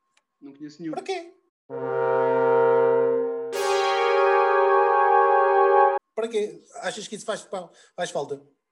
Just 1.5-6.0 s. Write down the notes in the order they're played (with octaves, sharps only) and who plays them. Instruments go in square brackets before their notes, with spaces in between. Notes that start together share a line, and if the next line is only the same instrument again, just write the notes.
[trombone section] C3 A#4
[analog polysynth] G4 G#4 A#4 C#5 G5 G#5